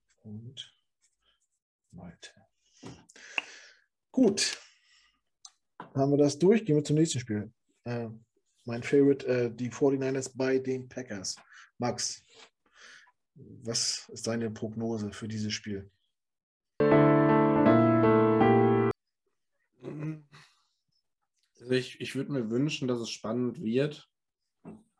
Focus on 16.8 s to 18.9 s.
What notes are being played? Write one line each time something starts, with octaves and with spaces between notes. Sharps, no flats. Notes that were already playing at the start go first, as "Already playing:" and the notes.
Already playing: D3 A3 C5 D5
D3 E4
A3
D4
A#2 E4
A3
A#2 G4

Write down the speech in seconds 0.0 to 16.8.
und Malte. Gut. Haben wir das durch? Gehen wir zum nächsten Spiel. Äh, mein Favorite, äh, die 49ers bei den Packers. Max, was ist deine Prognose für dieses Spiel?